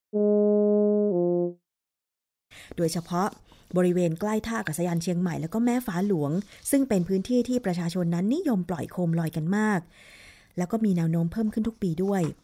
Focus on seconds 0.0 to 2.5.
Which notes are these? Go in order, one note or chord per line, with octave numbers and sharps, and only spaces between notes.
G#3
F3